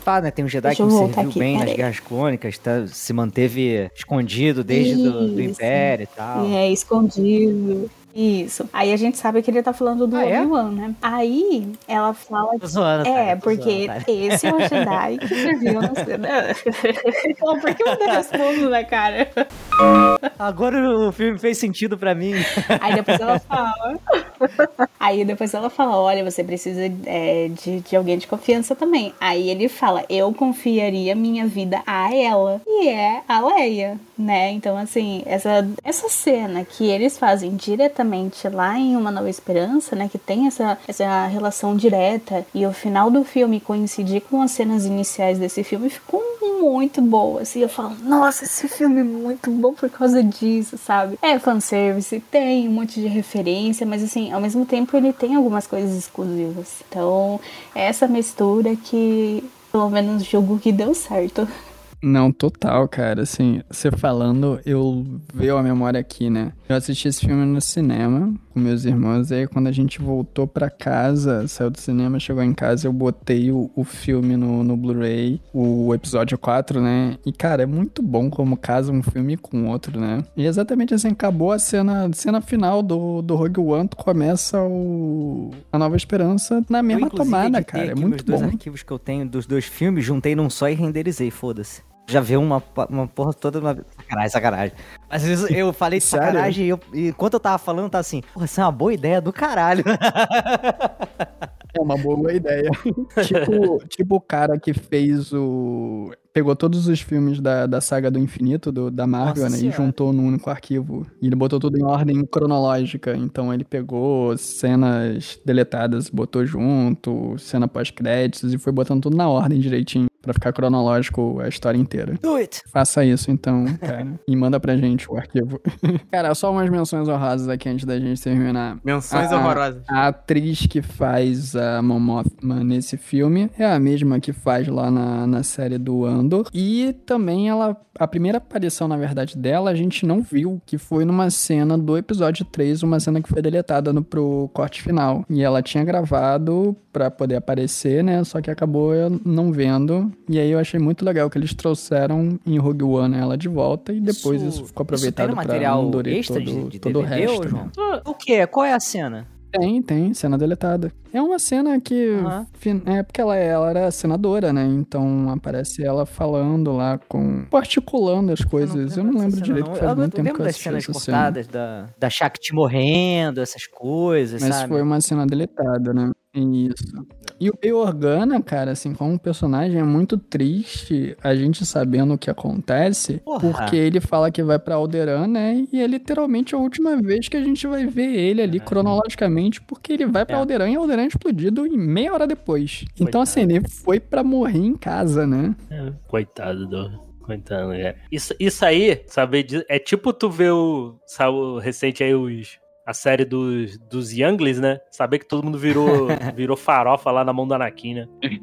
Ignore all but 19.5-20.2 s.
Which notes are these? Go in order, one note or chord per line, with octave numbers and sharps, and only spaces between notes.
D#6
G#3 D#4 A#4 C#5 F5 C#6
D#6